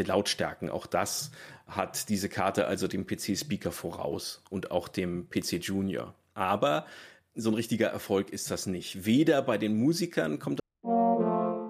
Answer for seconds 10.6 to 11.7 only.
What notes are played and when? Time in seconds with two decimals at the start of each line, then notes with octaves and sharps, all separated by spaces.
10.85 F#3 A#3
11.16 F3 A3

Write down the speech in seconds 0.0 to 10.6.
Lautstärken. Auch das hat diese Karte also dem PC-Speaker voraus und auch dem PC Junior. Aber so ein richtiger Erfolg ist das nicht. Weder bei den Musikern kommt